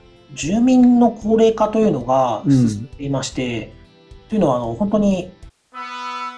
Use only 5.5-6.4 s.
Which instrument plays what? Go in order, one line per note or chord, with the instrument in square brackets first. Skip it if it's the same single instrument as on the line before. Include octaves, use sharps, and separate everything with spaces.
[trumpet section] B3 [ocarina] E6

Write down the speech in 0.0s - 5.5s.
住民の高齢化というのが進んでいまして、というのはあの本当に